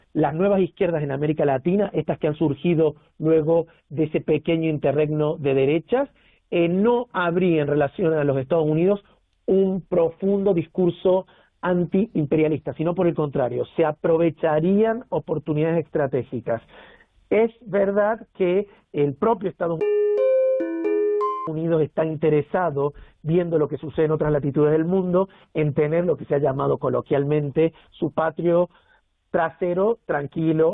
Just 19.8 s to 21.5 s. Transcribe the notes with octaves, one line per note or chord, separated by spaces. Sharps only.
G#4
C5
E4
G#4
C6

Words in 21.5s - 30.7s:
Unidos está interesado, viendo lo que sucede en otras latitudes del mundo, en tener lo que se ha llamado coloquialmente su patrio trasero tranquilo,